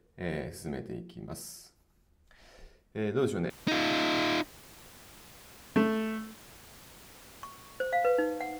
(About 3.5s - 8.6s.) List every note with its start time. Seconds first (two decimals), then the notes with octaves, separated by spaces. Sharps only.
3.68 D#4 F4
5.76 A3
7.43 C#6
7.80 C5
7.93 F5
8.05 B4
8.18 D#4
8.41 F#5